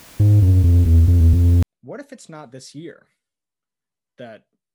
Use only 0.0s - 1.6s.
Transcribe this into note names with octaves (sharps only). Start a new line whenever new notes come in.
G#2
F#2
F2
E2
F2
E2
F2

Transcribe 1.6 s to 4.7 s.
what if it's not this year that